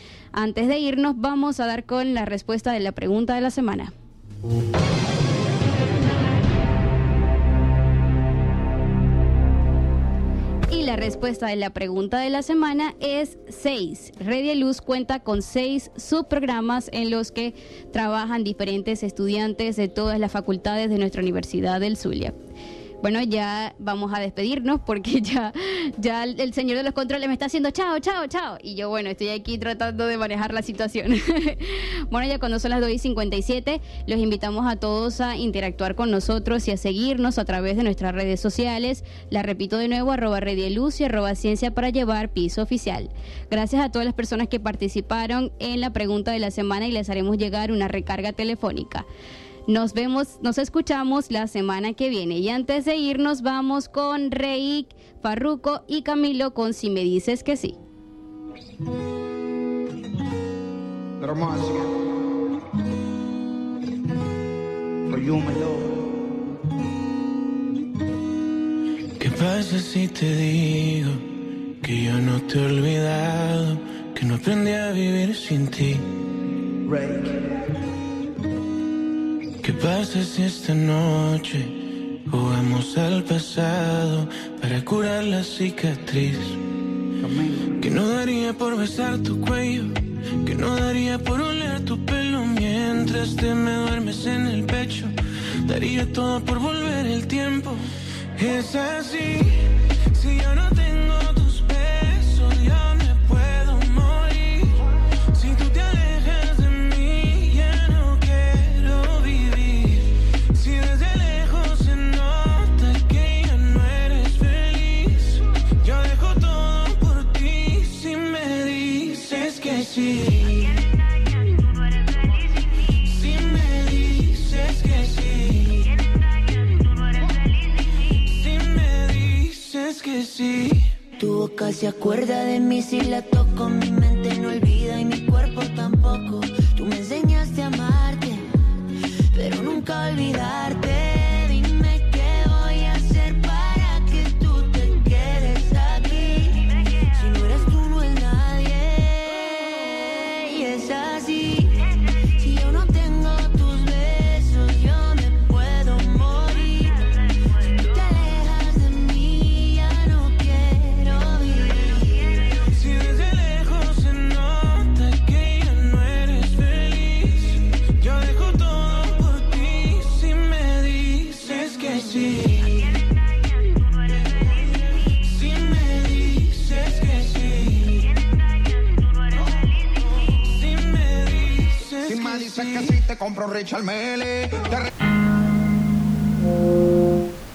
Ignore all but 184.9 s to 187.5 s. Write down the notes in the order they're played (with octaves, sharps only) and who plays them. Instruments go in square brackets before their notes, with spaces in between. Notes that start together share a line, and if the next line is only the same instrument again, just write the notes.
[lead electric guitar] D#2 G#3
[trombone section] F3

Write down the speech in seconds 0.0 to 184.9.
Antes de irnos, vamos a dar con la respuesta de la pregunta de la semana. Respuesta de la pregunta de la semana es 6. Redia Luz cuenta con seis subprogramas en los que trabajan diferentes estudiantes de todas las facultades de nuestra Universidad del Zulia. Bueno, ya vamos a despedirnos porque ya, ya el señor de los controles me está haciendo chao, chao, chao. Y yo, bueno, estoy aquí tratando de manejar la situación. bueno, ya cuando son las 2 y 57, los invitamos a todos a interactuar con nosotros y a seguirnos a través de nuestras redes sociales. La repito de nuevo, arroba Redieluz y arroba Ciencia para Llevar, piso oficial. Gracias a todas las personas que participaron en la pregunta de la semana y les haremos llegar una recarga telefónica. Nos vemos, nos escuchamos la semana que viene. Y antes de irnos, vamos con Reik, Farruco y Camilo con Si me dices que sí. For you, my ¿Qué pasa si te digo que yo no te he olvidado, que no aprendí a vivir sin ti? ¿Qué pasa si esta noche jugamos al pasado para curar la cicatriz? Que no daría por besar tu cuello, que no daría por oler tu pelo mientras te me duermes en el pecho. Daría todo por volver el tiempo. Es así, si yo no tengo Tu boca se acuerda de mí si la toco, mi